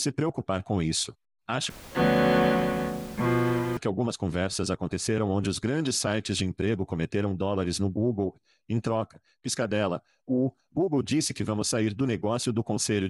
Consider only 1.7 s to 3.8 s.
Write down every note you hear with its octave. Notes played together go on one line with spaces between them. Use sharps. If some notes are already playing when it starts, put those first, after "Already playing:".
D2 D3 F3 F#3 B3 C#4
B2 F3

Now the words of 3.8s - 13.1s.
que algumas conversas aconteceram onde os grandes sites de emprego cometeram dólares no Google. Em troca, piscadela, o Google disse que vamos sair do negócio do Conselho